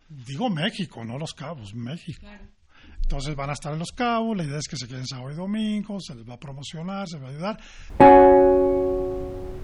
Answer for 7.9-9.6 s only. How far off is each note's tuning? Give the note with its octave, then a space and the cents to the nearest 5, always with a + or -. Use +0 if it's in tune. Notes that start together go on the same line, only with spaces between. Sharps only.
C#4 +0 F#4 +0 G#5 +20